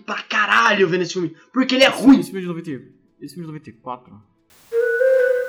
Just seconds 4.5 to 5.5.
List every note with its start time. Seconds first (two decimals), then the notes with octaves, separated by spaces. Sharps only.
4.72 A#4
4.81 B4
5.00 C5
5.20 B4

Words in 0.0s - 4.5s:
pra caralho vendo esse filme. Porque ele é ruim. esse filme de 90, esse filme de 94.